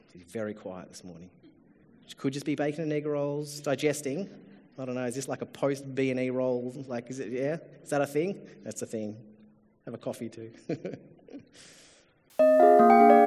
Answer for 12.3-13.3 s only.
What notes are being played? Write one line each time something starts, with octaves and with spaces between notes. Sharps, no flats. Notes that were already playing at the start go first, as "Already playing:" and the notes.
C4 D#5
F4 G#4 F5
A#3 F5
G5
D4 G#4 F5
D5